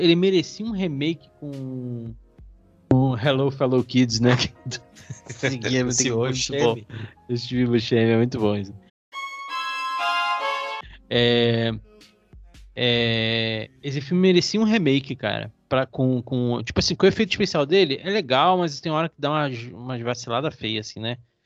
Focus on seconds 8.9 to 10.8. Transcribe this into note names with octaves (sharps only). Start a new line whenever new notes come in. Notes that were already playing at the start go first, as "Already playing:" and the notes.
C#6
C6 E6 G#6
F5 G#5 C6 D#6
A4 C#5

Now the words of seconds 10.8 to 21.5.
É, é, esse filme merecia um remake, cara. Pra, com, com, tipo assim, com o efeito especial dele é legal, mas tem hora que dá umas, umas vaciladas feias, assim, né?